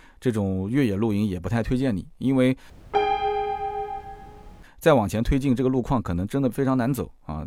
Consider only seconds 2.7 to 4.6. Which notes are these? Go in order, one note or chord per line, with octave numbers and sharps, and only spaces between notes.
G#4 G5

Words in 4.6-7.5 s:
再往前推进，这个路况可能真的非常难走啊。